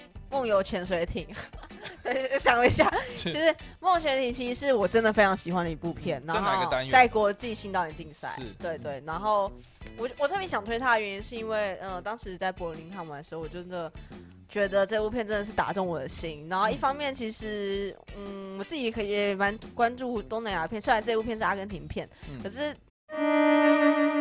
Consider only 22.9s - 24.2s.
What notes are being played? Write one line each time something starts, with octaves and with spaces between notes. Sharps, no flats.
D4 D#4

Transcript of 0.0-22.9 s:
梦游潜水艇。对，想了一下， 就是《梦游潜水艇》其实是我真的非常喜欢的一部片。然后在国际新导演竞赛，是对对。然后我我特别想推它的原因，是因为呃，当时在柏林看完的时候，我真的。觉得这部片真的是打中我的心，然后一方面其实，嗯，我自己可以也蛮关注东南亚片，虽然这部片是阿根廷片，嗯、可是